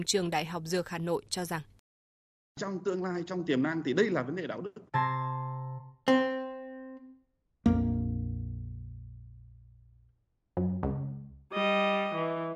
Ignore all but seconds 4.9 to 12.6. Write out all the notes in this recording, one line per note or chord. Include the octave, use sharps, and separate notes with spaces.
C3 A5 C6 G#6 A#6
C4
A#1 F2 A#3
F#2
C#2
G3 D#5
E3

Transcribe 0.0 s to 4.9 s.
Trường Đại học Dược Hà Nội cho rằng trong tương lai, trong tiềm năng thì đây là vấn đề đạo đức